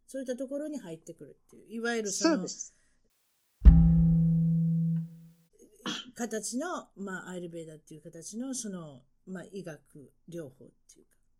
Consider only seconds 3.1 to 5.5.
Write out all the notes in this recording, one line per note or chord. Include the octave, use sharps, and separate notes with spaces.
E3 C4